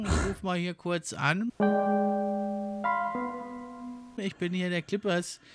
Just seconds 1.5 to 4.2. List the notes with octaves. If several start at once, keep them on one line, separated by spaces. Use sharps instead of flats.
G#3 D5 G5
F5 B5 C6
B3